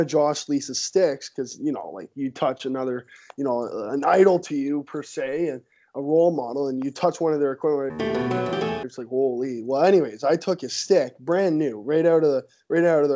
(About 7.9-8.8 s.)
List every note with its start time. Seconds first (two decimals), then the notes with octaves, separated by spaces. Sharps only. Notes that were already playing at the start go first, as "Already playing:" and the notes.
Already playing: D#2
8.00 A3 G4
8.14 B2
8.31 F#3
8.46 E2
8.53 G4
8.61 A3 G#4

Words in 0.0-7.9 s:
of Josh Leese's sticks because you know like you touch another you know an idol to you per se and a role model and you touch one of their equipment,